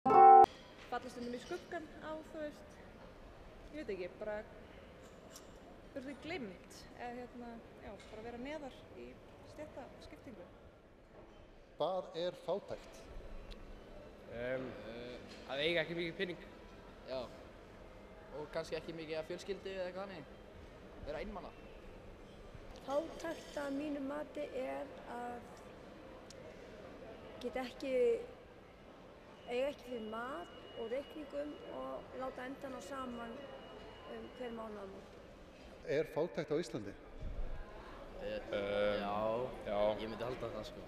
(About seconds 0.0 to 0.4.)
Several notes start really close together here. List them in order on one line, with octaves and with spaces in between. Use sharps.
C4 A4 F#4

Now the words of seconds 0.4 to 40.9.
falla stundum í skuggan á, þú veist, ég veit ekki, bara verður þau glimt eða hérna, já, bara vera neðar í stjætta skiptingu. Hvað er fátækt? Um, að eiga ekki mikið pinning. Já. Og kannski ekki mikið af fjölskyldu eða eitthvað hannig. Vera einmanna. Fátækt að mínu mati er að geta ekki, eiga ekki fyrir mat og reikningum og láta endan á saman um, hver mánuðamót. Er fátækt á Íslandi? Uh, já, já, ég myndi halda það sko.